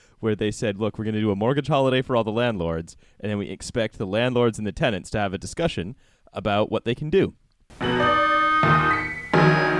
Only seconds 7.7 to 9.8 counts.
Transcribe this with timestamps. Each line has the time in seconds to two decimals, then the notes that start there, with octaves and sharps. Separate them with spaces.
7.81 F1 B2 F#7
8.00 D#4 D5 F#7
8.63 D#2 A#2
8.91 B6 C#7
9.34 A#1 D#3 F#3 G#5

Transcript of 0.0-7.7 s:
where they said, "Look, we're going to do a mortgage holiday for all the landlords, and then we expect the landlords and the tenants to have a discussion about what they can do."